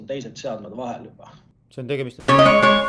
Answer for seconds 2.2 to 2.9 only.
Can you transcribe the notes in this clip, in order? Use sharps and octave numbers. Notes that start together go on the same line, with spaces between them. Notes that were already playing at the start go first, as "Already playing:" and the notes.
C#3 C#5
D#5
G#3 C#5
G#3 C#5